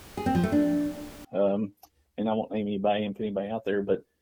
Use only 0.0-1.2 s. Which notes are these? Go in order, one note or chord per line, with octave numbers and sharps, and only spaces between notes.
G#4
C4
F3
A3
D4